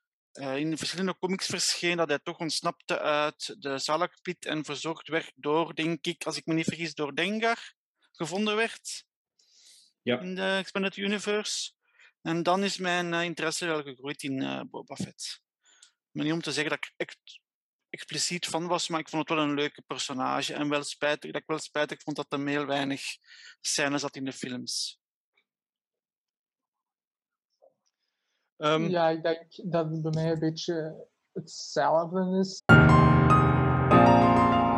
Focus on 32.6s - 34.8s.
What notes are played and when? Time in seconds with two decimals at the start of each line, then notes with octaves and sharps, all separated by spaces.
32.69 F1 D#2 D#3 F6
32.89 C6
33.30 D#6
33.91 A#1 A#2 F3 C4 F4 D#6
34.06 A#5
34.22 C6
34.37 C6
34.52 F5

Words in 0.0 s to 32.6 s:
uh, in verschillende comics verscheen, dat hij toch ontsnapte uit de Salakpit en verzorgd werd door, denk ik, als ik me niet vergis, door Dengar gevonden werd. Ja. In de Extended Universe. En dan is mijn uh, interesse wel gegroeid in uh, Boba Fett. Maar niet om te zeggen dat ik echt expliciet van was, maar ik vond het wel een leuke personage. En wel spijtig, dat ik wel spijtig vond dat er heel weinig scènes zat in de films. Um, ja, ik denk dat het bij mij een beetje hetzelfde is.